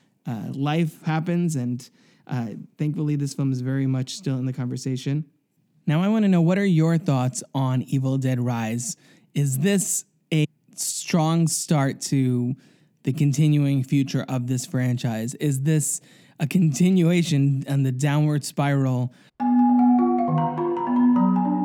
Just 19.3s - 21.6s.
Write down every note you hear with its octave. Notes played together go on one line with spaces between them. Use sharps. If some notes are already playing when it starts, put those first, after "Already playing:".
B3 G#5
G#5
B3
F#5
F4 F#5
F5
D#3
A#5
F4 B5
A#5
B3
B5
F#3 A#5
G#5
D4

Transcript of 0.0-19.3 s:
Uh, life happens, and uh, thankfully, this film is very much still in the conversation. Now, I want to know what are your thoughts on Evil Dead Rise? Is this a strong start to the continuing future of this franchise? Is this a continuation on the downward spiral